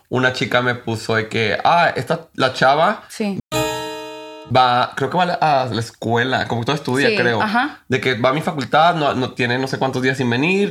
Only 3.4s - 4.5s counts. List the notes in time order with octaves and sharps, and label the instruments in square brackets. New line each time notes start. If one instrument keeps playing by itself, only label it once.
[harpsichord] D#4 A4 G#5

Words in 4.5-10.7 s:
va, creo que va a la, escuela, como que todo estudia, creo. ajá. De que va a mi facultad, no, no tiene no sé cuántos días sin venir,